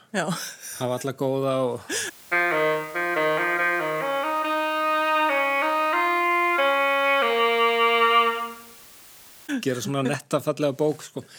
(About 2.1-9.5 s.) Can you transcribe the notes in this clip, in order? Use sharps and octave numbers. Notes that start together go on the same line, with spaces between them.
F3
D#3
F3
D#3
F3
F3
D#3
C#4
D#4
D#4
C#4
D#4
F4
C#4
A#3